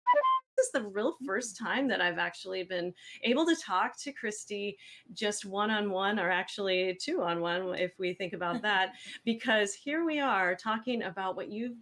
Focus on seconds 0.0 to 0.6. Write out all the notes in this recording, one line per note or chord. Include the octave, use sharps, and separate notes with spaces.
B5
D5
C6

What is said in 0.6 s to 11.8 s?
is the real first time that I've actually been able to talk to Christy just one on one, or actually two on one, if we think about that, because here we are talking about what you've